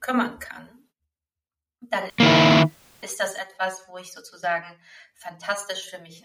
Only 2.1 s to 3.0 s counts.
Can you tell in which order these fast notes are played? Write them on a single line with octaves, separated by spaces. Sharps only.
A#3 D#3 E4